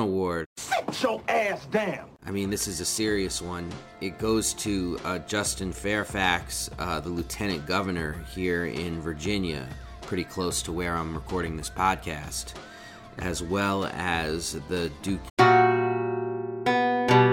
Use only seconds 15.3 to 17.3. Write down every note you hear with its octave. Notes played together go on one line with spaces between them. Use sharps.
A#2 G3 F#4
B3
B2 G3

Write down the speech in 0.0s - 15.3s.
Award. Sit your ass down. I mean, this is a serious one. It goes to uh, Justin Fairfax, uh, the lieutenant governor here in Virginia, pretty close to where I'm recording this podcast as well as the Duke